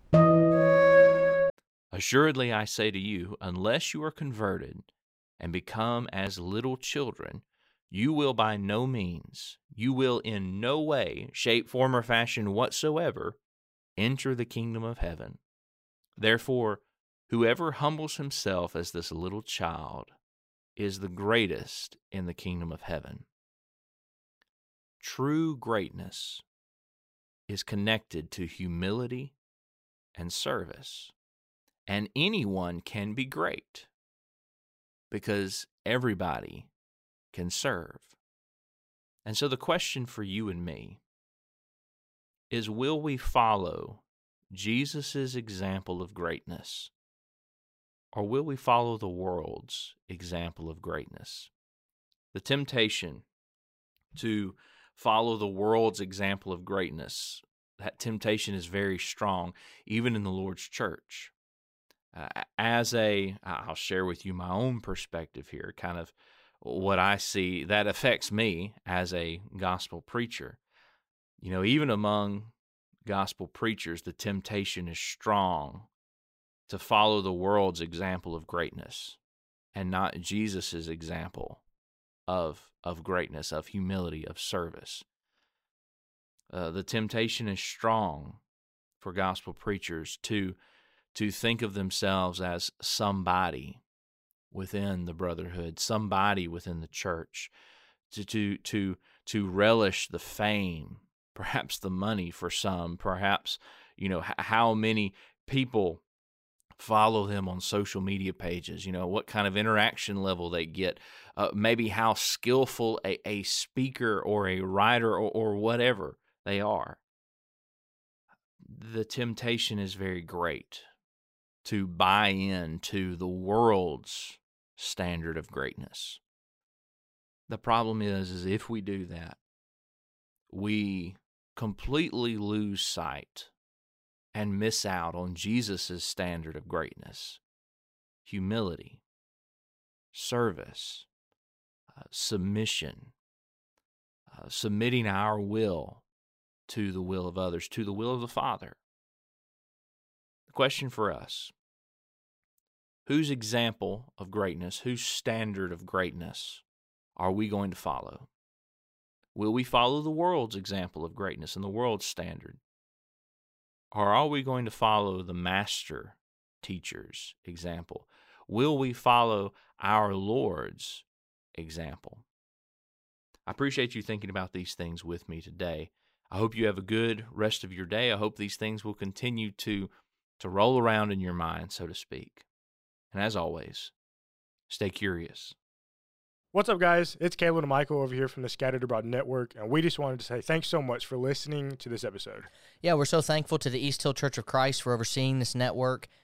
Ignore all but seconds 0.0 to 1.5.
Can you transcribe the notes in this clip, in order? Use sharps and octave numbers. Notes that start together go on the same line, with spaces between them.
E3 D#5
C#5